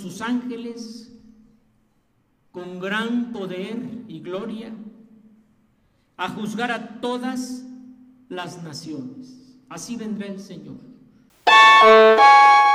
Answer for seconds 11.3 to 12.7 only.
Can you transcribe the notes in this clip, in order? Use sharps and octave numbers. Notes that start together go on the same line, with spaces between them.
A5 C#6
A3
G#5 C#6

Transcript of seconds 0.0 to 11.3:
sus ángeles con gran poder y gloria a juzgar a todas las naciones. Así vendrá el Señor.